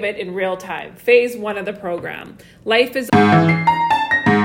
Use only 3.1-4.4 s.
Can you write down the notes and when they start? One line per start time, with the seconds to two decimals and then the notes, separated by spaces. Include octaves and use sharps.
3.13 G#2
3.32 E3
3.49 C7
3.67 A#5
3.90 A5
4.11 A#6
4.26 G#2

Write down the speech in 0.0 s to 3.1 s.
it in real time. Phase one of the program. Life is